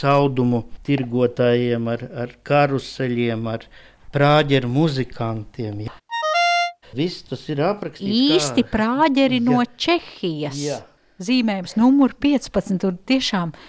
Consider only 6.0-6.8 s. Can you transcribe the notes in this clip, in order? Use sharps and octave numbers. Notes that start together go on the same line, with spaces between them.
A#5
D#5
F5